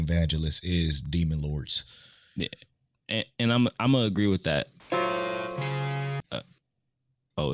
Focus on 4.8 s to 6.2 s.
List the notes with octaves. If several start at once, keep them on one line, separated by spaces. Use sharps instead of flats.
F#3 F4 A4 C5 C#5
C#3 G#4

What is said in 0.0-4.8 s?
evangelist is demon lords. Yeah, and, and I'm I'm gonna agree with that.